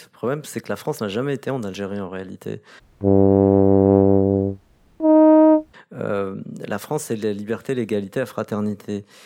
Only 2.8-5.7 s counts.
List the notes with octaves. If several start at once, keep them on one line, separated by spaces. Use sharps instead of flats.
G2
D#4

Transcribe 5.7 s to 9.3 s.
Euh, la France, c'est la liberté, l'égalité, la fraternité.